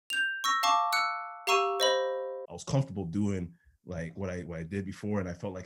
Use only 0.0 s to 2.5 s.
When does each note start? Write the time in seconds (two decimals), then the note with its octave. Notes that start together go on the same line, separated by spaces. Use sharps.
0.10 G6 F7
0.44 C#6 E6 A#6
0.63 F5 A5 C#6 D6
0.92 E6 F#6 C#7
1.47 G4 F5 A#5 C#6 E6 D#7
1.80 C5 D#5 B5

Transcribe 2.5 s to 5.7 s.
I was comfortable doing like what I what I did before, and I felt like